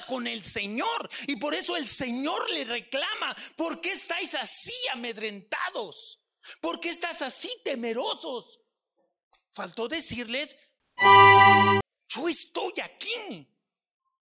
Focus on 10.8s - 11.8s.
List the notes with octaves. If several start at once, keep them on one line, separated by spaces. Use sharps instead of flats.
G#2 G4 B5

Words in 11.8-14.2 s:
yo estoy aquí.